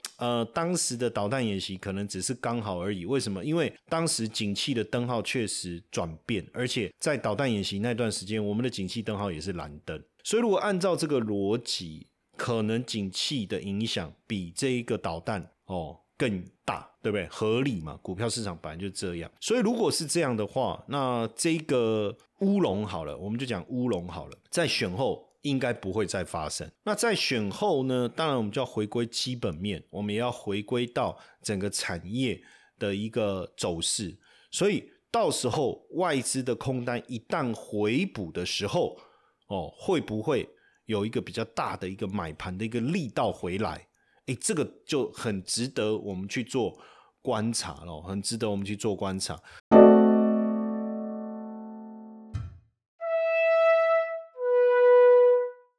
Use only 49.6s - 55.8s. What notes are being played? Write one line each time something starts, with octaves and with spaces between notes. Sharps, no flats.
A3 C4 F#4 D5 D#5
E5
B4